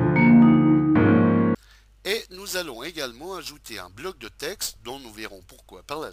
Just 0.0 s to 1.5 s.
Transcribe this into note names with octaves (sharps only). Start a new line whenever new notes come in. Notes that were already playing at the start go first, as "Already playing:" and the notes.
Already playing: D2 D3 F3
A#3
D#4
G#2 F3 A#3 C#4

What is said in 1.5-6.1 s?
Et nous allons également ajouter un bloc de texte dont nous verrons pourquoi par la